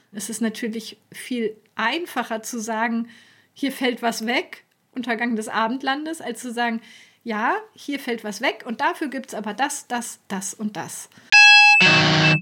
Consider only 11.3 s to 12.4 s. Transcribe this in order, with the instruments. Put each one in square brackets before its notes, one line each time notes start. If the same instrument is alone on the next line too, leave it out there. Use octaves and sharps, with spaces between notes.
[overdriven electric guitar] G#5 [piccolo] E7
[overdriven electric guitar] D#3 F#3
[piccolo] E7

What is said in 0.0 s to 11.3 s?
Es ist natürlich viel einfacher zu sagen, hier fällt was weg, Untergang des Abendlandes, als zu sagen, ja, hier fällt was weg und dafür gibt es aber das, das, das und das.